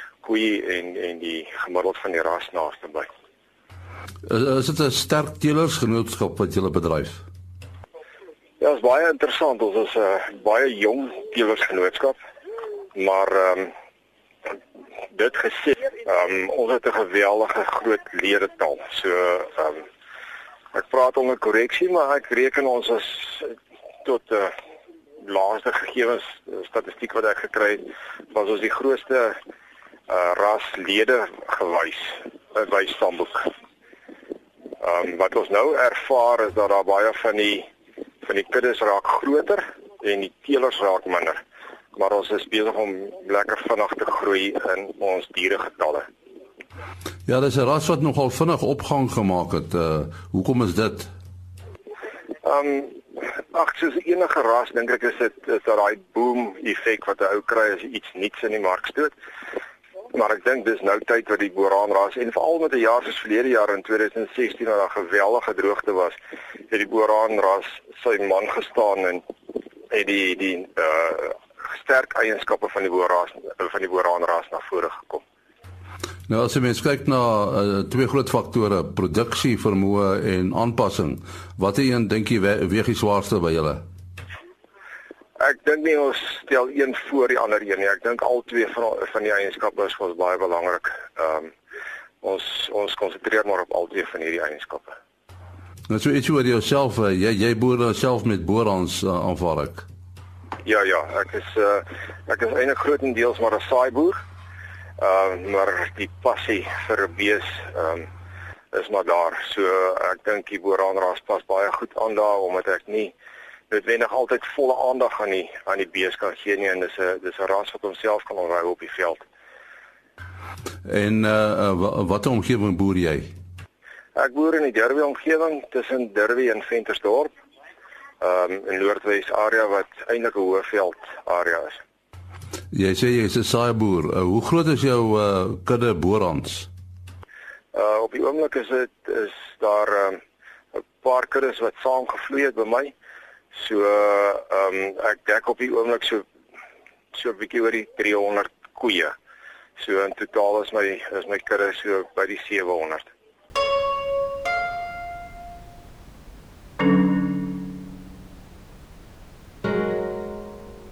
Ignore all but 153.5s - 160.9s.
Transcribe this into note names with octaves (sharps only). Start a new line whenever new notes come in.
C#5
F5
D3 F#3 C#4 D4 A4
F#3 G#3 F#4 A#4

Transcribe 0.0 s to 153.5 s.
koei en en die gemiddeld van die ras naaste by. Is, is dit 'n sterk teelersgenootskap wat julle bedryf? Ja, dit is baie interessant. Ons is 'n uh, baie jong teelersgenootskap. Maar ehm um, dit gesê, ehm um, ons het 'n geweldige groot ledetal. So ehm um, Ek praat onder korreksie, maar ek reken ons is tot 'n uh, laaste gegevens statistiek wat ek gekry het, was ons die grootste uh, raslede gewys in my stamboek. Ehm um, wat ons nou ervaar is dat daar baie van die van die kuddes raak groter en die teelers raak minder. Maar ons is besig om lekker vinnig te groei in ons dieregetalle. Ja, dis 'n ras wat nogal vinnig opgang gemaak het. Uh hoekom is dit? Ehm um, ag, soos enige ras dink ek is dit is dat daai boom effek wat 'n ou kry as iets nuuts in die mark stoot. Maar ek dink dis nou tyd vir die Boran ras en veral met 'n jaar soos verlede jaar in 2016 waar daar geweldige droogte was, het die Boran ras sy man gestaan en het die die uh sterk eienskappe van die Boran van die Boran ras na vore gekom. Nou as jy mens kyk na uh, twee groot faktore, produksie vermoë en aanpassing, watter een dink jy weeg die swaarste by julle? Ek dink nie ons stel een voor die ander een nie. Ek dink al twee van van die eienskappe is vir ons baie belangrik. Ehm um, ons ons konsentreer maar op al twee van hierdie eienskappe. Nou so iets oor jouself, uh, jy jy boer nou self met boerhans uh, aanvaar ek. Ja ja, ek is uh, ek is eintlik grootendeels maar 'n saaiboer. Ehm uh, maar die passie vir bees ehm um, is maar daar. So ek dink die boeraanras pas baie goed aan daar omdat ek nie noodwendig altyd volle aandag aan die aan die bees kan gee nie en dis 'n dis 'n ras wat homself kan onthou op die veld. En uh, watter omgewing boer jy? Ek boer in die Derby omgewing tussen Derby en Ventersdorp. Ehm um, in Noordwes area wat eintlik 'n hoëveld area is. Jy sê jy's 'n saai boer. Uh, hoe groot is jou uh, kudde boerhans? Uh op die oomblik is dit is daar 'n um, paar kuddes wat saamgevloei het by my. So ehm um, ek dek op die oomblik so so 'n bietjie oor die 300 koeie. So in totaal is my is my kudde so by die 700.